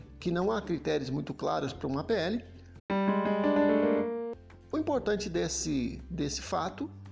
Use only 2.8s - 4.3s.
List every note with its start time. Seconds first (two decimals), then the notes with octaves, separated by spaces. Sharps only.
2.90 G3
3.08 G#3
3.25 G#3
3.44 D4
3.56 D4
3.69 A3
3.83 A#3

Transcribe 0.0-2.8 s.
que não há critérios muito claros para uma APL,